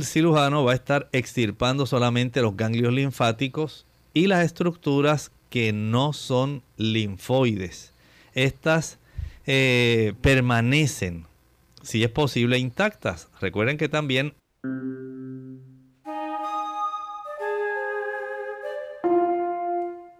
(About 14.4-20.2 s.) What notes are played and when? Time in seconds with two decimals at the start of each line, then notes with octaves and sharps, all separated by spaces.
14.64 C3
16.06 D#4 G#5
16.42 D#6
17.26 D5
17.40 G#4 A5
17.75 C5
18.62 C5 D5
19.04 F4